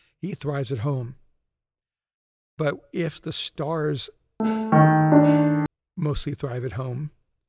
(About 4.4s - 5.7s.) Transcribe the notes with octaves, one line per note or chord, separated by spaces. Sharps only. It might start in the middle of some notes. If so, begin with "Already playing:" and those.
Already playing: A3
D#3
D4